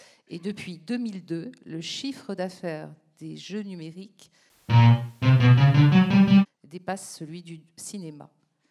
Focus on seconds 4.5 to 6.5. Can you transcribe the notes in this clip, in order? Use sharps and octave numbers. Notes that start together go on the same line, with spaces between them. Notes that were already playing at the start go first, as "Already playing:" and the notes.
A#2
C3
B2
C#3
D3
F#3
G3
G3